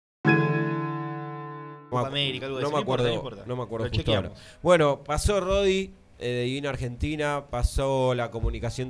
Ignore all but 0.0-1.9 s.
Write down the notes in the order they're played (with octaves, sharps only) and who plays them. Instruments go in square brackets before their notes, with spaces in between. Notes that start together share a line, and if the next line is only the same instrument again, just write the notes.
[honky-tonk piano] D3 E3 G#6 D#7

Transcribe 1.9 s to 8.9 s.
una me, América, algo de no eso, me no importa, acuerdo, no importa. no me acuerdo Lo justo ahora. Bueno, pasó Rodi eh, de Divina Argentina, pasó la comunicación